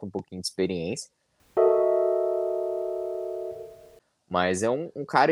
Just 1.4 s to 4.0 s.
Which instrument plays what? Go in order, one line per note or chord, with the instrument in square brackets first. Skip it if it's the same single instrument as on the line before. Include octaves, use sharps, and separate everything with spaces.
[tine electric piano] F#4 A4 A#4 D#5 E5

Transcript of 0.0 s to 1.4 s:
um pouquinho de experiência.